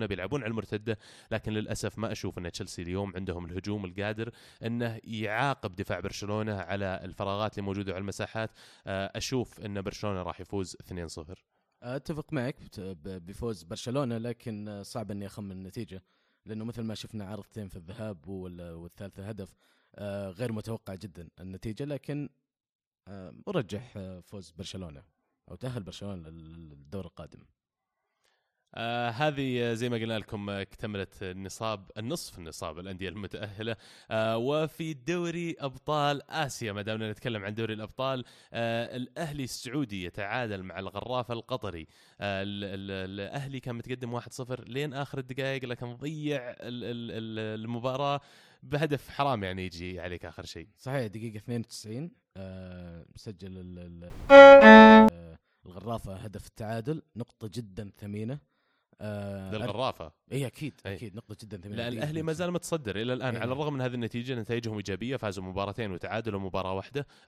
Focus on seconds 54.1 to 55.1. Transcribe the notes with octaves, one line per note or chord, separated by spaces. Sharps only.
C#4
A3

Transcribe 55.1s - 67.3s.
الغرافة هدف التعادل نقطة جدا ثمينة. آه للغرافة اي أكيد أي. أكيد نقطة جدا ثمينه لا الأهلي ما زال متصدر إلى الآن أيه. على الرغم من هذه النتيجة نتائجهم إيجابية فازوا مباراتين وتعادلوا مباراة واحدة